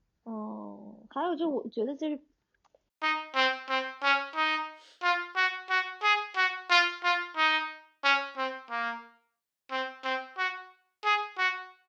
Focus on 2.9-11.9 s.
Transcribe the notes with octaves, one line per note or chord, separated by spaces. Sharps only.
D#4
C4
C4
C#4
D#4
F4
F#4
F#4
G#4
F#4
F4
F4
D#4
C#4
C4
A#3
C4
C4
F#4
G#4
F#4